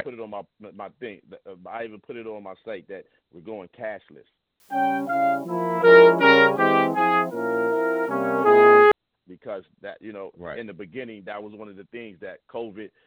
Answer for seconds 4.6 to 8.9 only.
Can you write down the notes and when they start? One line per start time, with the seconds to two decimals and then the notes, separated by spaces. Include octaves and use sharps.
4.71 C#3 G3 C#4 G5
5.08 C#3 G3 C#4 E4 F5
5.45 F3 A#3 E4
5.82 F3 G#3 C#4 E4 A#4
6.20 C#3 G3 C#4 A#4
6.57 E3 G#3 C4 G4
6.95 F3 C4 E4 G#4
7.32 A#2 F3 A#3 C#4 E4 A#4
7.70 F3 C4 E4
8.07 C3 G3 A#3 C#4
8.44 A#2 G#3 C4 E4 G#4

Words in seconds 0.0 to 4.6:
put it on my my thing. uh, I even put it on my site that we're going cashless